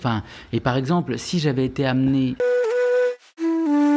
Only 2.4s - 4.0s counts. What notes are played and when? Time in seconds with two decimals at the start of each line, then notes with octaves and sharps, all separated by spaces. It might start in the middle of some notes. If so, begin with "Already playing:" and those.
Already playing: B4
2.64 A4
2.71 B4
3.39 E4
3.66 D4